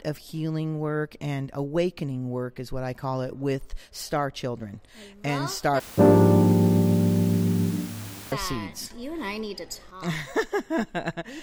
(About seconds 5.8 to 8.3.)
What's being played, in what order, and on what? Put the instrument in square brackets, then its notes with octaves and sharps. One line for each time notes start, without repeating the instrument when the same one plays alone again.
[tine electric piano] G#2 F3 G3 A#3 D4